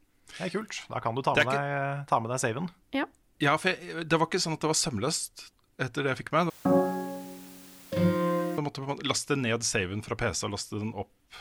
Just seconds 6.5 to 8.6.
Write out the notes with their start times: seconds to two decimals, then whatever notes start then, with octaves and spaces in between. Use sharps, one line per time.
6.65 F#3 C#4
7.92 F3 D#4 C5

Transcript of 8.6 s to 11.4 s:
Da måtte man laste ned saven fra PC og laste den opp